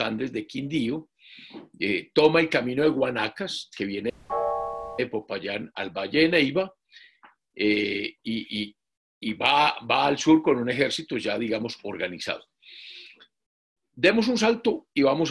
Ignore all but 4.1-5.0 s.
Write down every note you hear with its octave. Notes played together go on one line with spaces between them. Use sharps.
A#4 D5 E5 G5 G#5 C#6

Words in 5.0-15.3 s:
de Popayán al Valle de Neiva, y, y, y va, va al sur con un ejército ya, digamos, organizado. Demos un salto y vamos